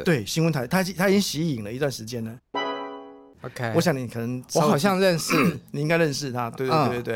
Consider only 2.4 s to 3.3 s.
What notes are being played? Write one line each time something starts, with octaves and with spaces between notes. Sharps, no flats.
C#4 G#4 B4 E5 G5 B5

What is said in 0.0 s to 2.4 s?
对，新闻台，他他已经息影了一段时间了。